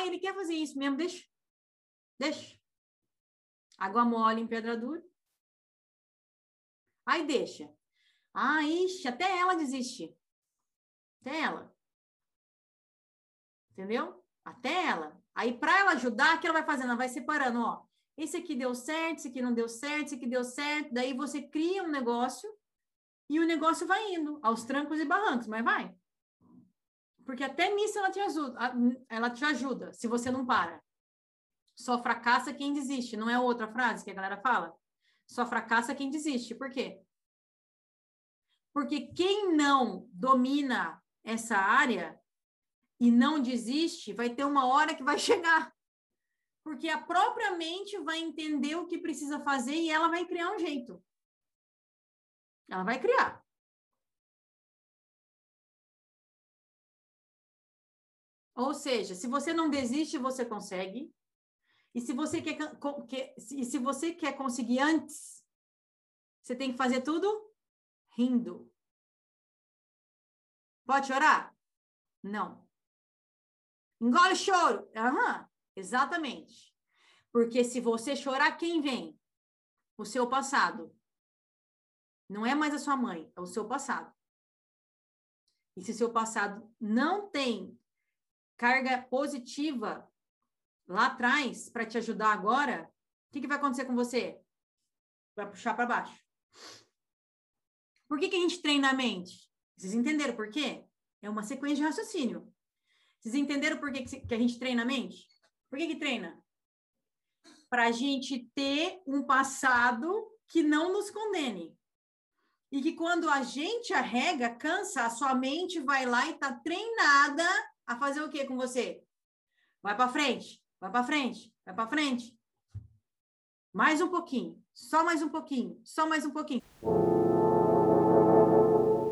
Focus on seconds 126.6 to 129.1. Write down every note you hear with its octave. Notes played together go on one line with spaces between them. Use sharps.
E2 A2 C#3 F3 A4